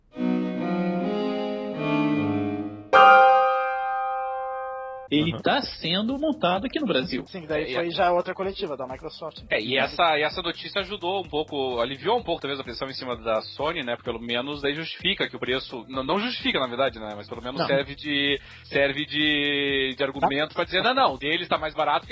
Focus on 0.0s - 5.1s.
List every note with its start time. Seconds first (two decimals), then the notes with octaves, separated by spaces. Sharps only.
0.13 F#3 B3 D#4
0.57 F3 F#3
1.00 G#3 C4
1.73 D#3 A3 D4
2.16 G#2
2.93 C5 G5 D6 D#6 F6 G6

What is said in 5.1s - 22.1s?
Ele está uhum. sendo montado aqui no Brasil. Sim, daí foi já outra coletiva da Microsoft. É, e essa, e essa notícia ajudou um pouco, aliviou um pouco talvez a pressão em cima da Sony, né? Porque pelo menos daí justifica que o preço. Não, não justifica, na verdade, né? Mas pelo menos não. serve de serve de, de argumento para dizer, não, não, deles está mais barato que